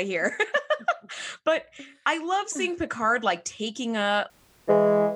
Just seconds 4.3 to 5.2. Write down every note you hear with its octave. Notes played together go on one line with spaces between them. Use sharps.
E3 G#3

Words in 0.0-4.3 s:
of here. I love seeing Picard like taking a